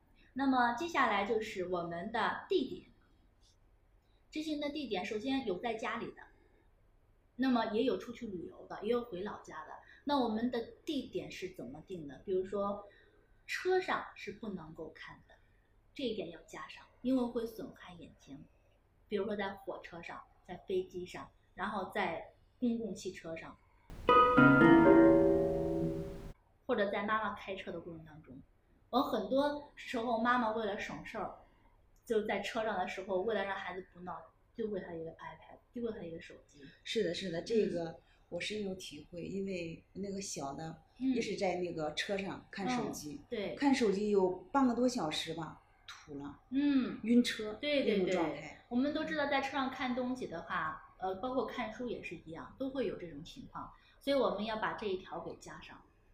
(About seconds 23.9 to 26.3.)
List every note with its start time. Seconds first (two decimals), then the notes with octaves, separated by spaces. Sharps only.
24.09 B4 D#6
24.37 C#3 B3 D#4 F6
24.61 E2 A#3 E4
24.85 E4 G4 C#5